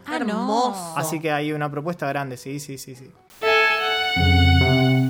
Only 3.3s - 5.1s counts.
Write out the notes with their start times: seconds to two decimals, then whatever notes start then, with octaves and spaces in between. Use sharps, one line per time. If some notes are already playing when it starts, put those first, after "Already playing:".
3.43 A4 E5 G#5
3.81 F#5
4.16 F2 C#3
4.61 C3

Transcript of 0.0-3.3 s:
Ah, Hermoso. no. Así que hay una propuesta grande, sí, sí, sí, sí.